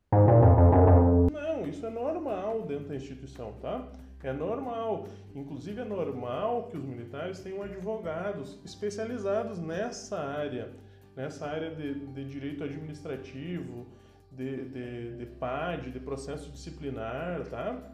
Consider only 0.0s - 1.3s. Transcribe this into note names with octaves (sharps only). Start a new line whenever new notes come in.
G#2
A#2
F2
F2
F#2
F2